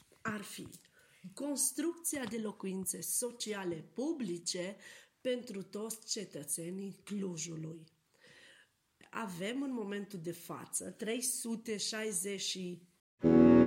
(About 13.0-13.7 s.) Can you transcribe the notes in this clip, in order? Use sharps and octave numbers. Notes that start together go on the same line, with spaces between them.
E2 B2 F#3 C#4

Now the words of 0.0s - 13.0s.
ar fi construcția de locuințe sociale publice pentru toți cetățenii Clujului. Avem în momentul de față 367-68